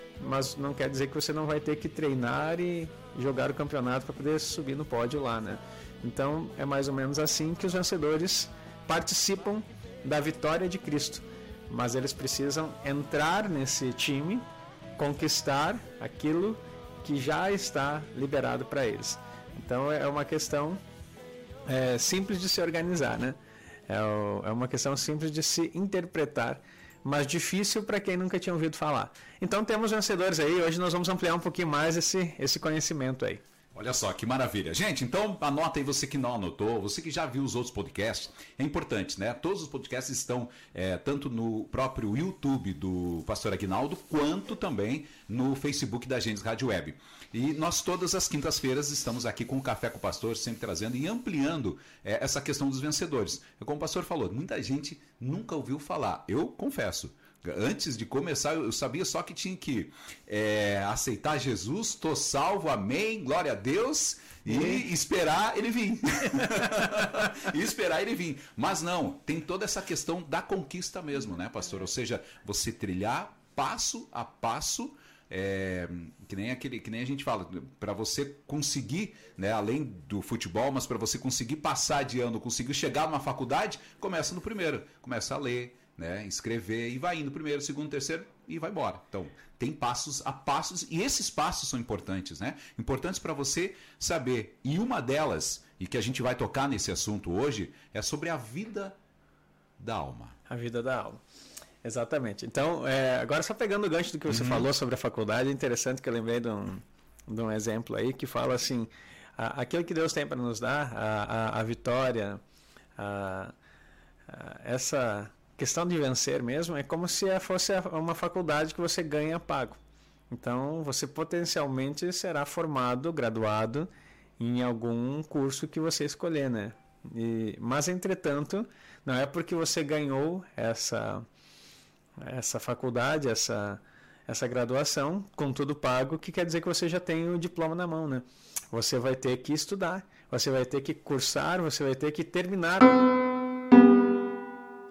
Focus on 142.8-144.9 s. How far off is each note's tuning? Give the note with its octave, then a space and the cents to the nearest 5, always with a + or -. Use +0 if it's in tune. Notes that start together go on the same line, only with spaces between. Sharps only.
B3 +45 E6 +5
G3 +25 B3 -25